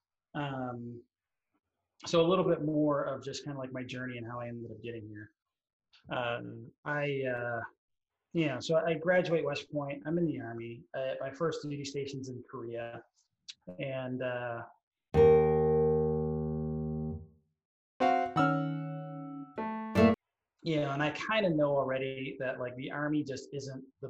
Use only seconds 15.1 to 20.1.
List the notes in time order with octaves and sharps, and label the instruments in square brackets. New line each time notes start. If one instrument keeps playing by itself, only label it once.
[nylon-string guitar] D#2 A#4
[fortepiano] C4 F#4 F5
[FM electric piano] D#3 C#4 [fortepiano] F#5 E6 F6
[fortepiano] A3
[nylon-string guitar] A2 A3 A#3 [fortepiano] D5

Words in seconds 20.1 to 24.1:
you know, and I kind of know already that like the Army just isn't the